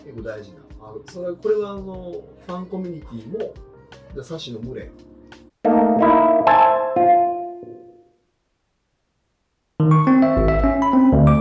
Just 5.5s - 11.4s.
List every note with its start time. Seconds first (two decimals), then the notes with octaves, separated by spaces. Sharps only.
5.65 A3 A#3 D#4
5.99 A#3 D#4 E4
6.47 C5 E5 G#5 A5
6.96 F4
9.80 D#3
9.91 C#6
10.07 C4
10.22 E5
10.37 G#1
10.48 E5
10.64 C#4
10.82 B5
10.93 C4
11.13 D2
11.27 D6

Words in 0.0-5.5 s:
結構大事なあそれは。これはあのファンコミュニティもでサシの群れ